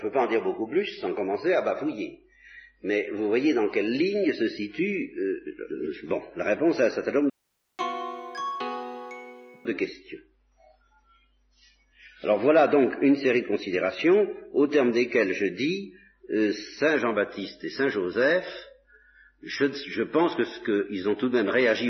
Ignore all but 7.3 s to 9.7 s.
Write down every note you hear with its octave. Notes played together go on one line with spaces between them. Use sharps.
B3 F4 F#4 C6 C#6 C#7
C#6 G#6
B3 F#4 G#4
C#7